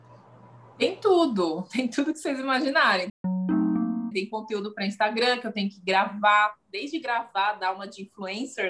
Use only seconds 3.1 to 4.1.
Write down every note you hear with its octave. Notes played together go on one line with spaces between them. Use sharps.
F#3
A3 C4 D#4
A#3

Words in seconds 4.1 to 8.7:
Tem conteúdo para Instagram que eu tenho que gravar, desde gravar, dar uma de influencer,